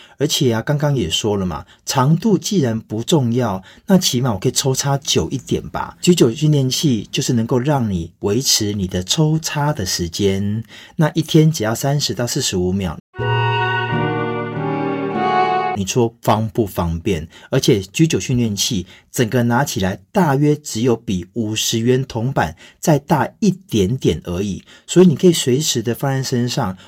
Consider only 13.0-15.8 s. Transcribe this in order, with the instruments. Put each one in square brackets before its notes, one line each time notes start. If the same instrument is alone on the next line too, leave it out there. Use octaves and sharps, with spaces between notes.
[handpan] A#2 G#4 B4 [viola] F#4 A#5
[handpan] D#3 A#3 F#4 [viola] D4
[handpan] D#3 [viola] G3 [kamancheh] C#4
[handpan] A3 F4 [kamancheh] F#4 G#4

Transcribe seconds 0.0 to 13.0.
而且啊，刚刚也说了嘛，长度既然不重要，那起码我可以抽插久一点吧。居酒训练器就是能够让你维持你的抽插的时间，那一天只要三十到四十五秒。